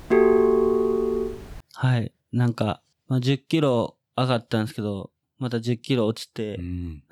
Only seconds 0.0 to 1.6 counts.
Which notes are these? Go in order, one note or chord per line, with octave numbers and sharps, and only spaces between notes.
A#3 F#4 G4 A4